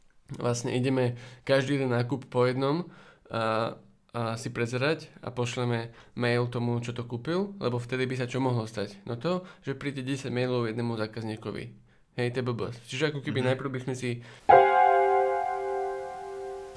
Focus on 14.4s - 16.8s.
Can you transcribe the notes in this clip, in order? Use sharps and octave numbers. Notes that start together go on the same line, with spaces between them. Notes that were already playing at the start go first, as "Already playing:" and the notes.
G4 C5 F5 F#5 G#5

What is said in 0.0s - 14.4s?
vlastne ideme každý jeden nákup po jednom a a si prezerať a pošleme mail tomu, čo to kúpil, lebo vtedy by sa čo mohlo stať? No to, že príde 10 mailov jednému zákazníkovi. Hej, to je blbosť. Čiže ako keby mm-hmm. najprv by sme si,